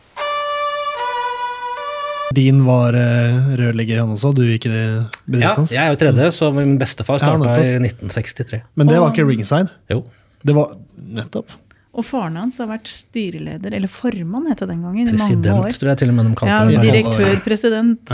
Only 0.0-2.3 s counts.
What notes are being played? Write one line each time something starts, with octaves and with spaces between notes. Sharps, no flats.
D5
B4
B4
D5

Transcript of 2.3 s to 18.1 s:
din var eh, rørlegger, han også? Du gikk i det Ja, bedriften hans? jeg er jo tredje, så min bestefar Ja, i 1963. Men det var ikke ringside? Jo. Det var nettopp. Og faren hans har vært styreleder, eller formann het det den gangen, i President, mange år. tror jeg til og med de kalte Ja, det. direktør, president